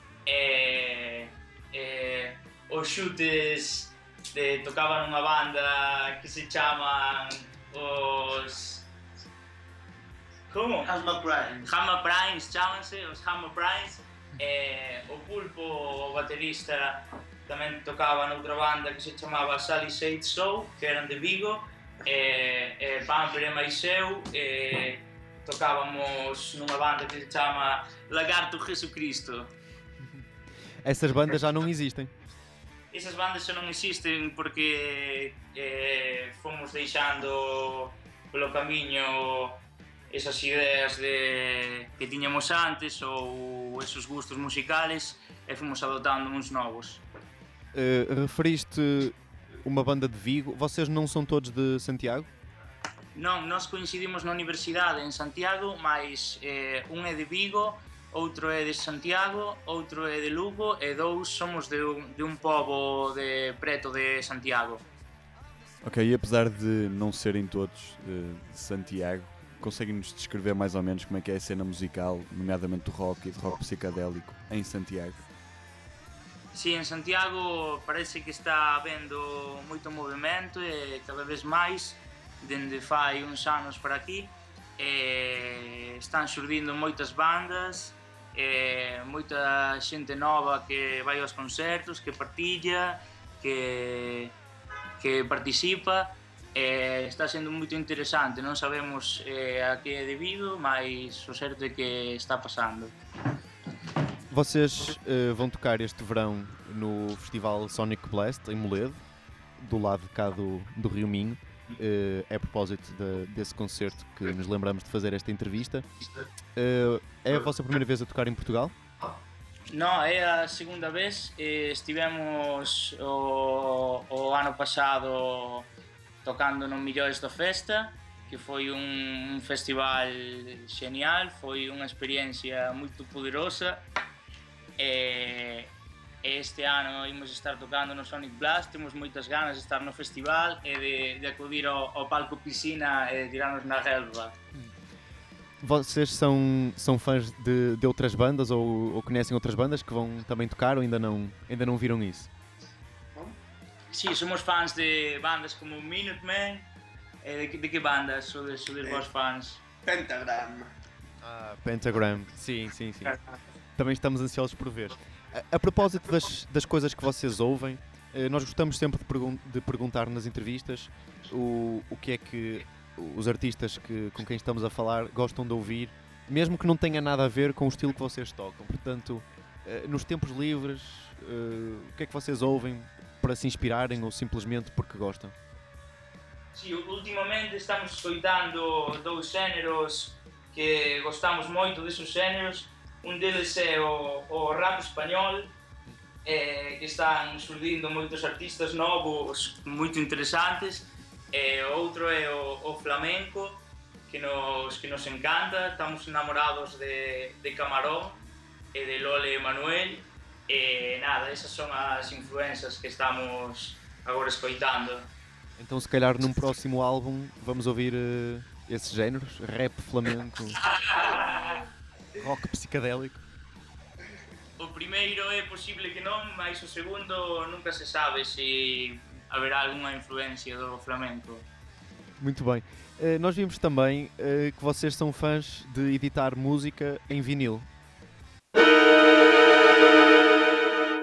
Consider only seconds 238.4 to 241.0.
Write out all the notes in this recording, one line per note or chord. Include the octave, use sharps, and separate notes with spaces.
D#4 E4 A4 A#4 D#5 F#5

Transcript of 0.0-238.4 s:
e, e os chutes de, tocaban unha banda que se chaman os Como? Asma Prime. Hammer Primes, chámanse, os Hammer Primes. Eh, o Pulpo, o baterista, tamén tocaba noutra banda que se chamaba Sally Shade Show, que eran de Vigo. E, e Pamper e máis eu e tocábamos nunha banda que se chama Lagarto Jesucristo. Essas bandas já não existem. Esas bandas xa non existen porque eh, fomos deixando polo camiño esas ideas de que tiñamos antes ou esos gustos musicales e fomos adoptando uns novos. Uh, referiste uma banda de Vigo. Vocês não são todos de Santiago? Non, nós coincidimos na universidade en Santiago, mas eh, un é de Vigo, outro é de Santiago, outro é de Lugo e dous somos de un, de un pobo de preto de Santiago. Ok, e apesar de não serem todos eh, de Santiago, conseguem-nos descrever mais ou menos como é que é a cena musical, nomeadamente do rock e do rock psicadélico em Santiago? Sí, en Santiago parece que está habendo moito movimento e cada vez máis dende fai uns anos para aquí e están xurdindo moitas bandas e xente nova que vai aos concertos, que partilla, que que participa e está sendo moito interesante, non sabemos eh, a que é debido, mas o certo é que está pasando. Vocês eh, vão tocar este verão no Festival Sonic Blast em Moledo, do lado de cá do, do Rio Minho. Eh, é a propósito de- desse concerto que nos lembramos de fazer esta entrevista. Eh, é a vossa primeira vez a tocar em Portugal? No, é a segunda vez. Eh, estivemos o, o ano pasado tocando no Millóes da Festa, que foi un, un festival genial, foi unha experiencia moito poderosa. E, e este ano imos estar tocando no Sonic Blast, temos moitas ganas de estar no festival e de, de acudir ao, ao palco piscina e tirarnos na relva. Vocês são, são fãs de, de outras bandas ou, ou conhecem outras bandas que vão também tocar ou ainda não, ainda não viram isso? Sí, somos fans de bandas como Minutemen. E de, que- de que bandas sodes, sodes Eh. vos fans? Pentagram. Ah, Pentagram, sim, sim, sim. Também estamos ansiosos por ver. A, a propósito das, das coisas que vocês ouvem, eh, nós gostamos sempre de, pergun- de perguntar nas entrevistas o, o que é que os artistas que, com quem estamos a falar gostam de ouvir, mesmo que não tenha nada a ver com o estilo que vocês tocam. Portanto, eh, nos tempos livres, eh, o que é que vocês ouvem para se inspirarem ou simplesmente porque gostam? Sí, ultimamente estamos escoitando dous xéneros que gostamos moito desos xéneros. Un deles é o, o rap español, eh, que están surdindo moitos artistas novos moito interesantes. E o outro é o, o flamenco, que nos, que nos encanta. Estamos enamorados de, de Camarón e de Lole Manuel. E nada, esas son as influencias que estamos agora escoitando. Então, se calhar num próximo álbum vamos ouvir eh, esses géneros, rap flamenco, rock psicadélico. O primeiro é posible que non, mas o segundo nunca se sabe se haberá algunha influencia do flamenco. Muito bem. Eh, nós vimos também eh, que vocês são fãs de editar música em vinil.